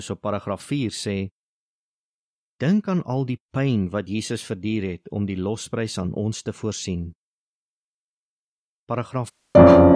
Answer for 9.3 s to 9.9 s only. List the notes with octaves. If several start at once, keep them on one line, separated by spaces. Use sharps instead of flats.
F#1 F2 C#3 D5